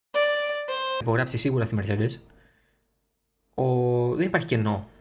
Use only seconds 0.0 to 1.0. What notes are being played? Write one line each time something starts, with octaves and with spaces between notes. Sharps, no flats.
D5
C5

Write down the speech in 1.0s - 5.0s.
υπογράψει σίγουρα στη Mercedes, ο, δεν υπάρχει κενό